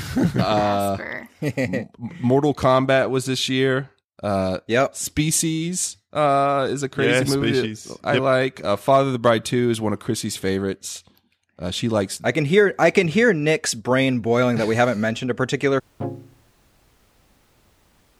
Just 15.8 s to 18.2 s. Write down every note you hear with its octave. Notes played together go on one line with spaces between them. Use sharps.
A2 C#3 C4 C#4 F4 G#4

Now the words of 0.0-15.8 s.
uh, Casper. Mortal Kombat was this year. Uh, Yep. Species uh, is a crazy Yeah, movie that Species. I Yep. like. Uh, Father of the Bride Two is one of Chrissy's favorites. Uh, she likes. I can hear I can hear Nick's brain boiling that we haven't mentioned a particular